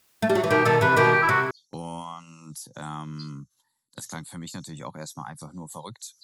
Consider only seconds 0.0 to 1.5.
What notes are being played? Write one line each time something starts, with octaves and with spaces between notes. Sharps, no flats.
A3
G3
F#3
E3
B2 D#3 G4
B2 D#3 A4
C3 E3 B4
B2 D#3 G4
G4
E4
C3 F#4